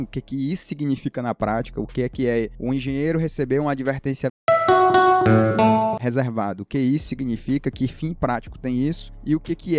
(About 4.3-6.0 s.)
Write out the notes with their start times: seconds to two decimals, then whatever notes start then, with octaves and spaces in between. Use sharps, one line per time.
4.48 E5
4.68 F#4
4.94 F#4
5.26 A2
5.59 A3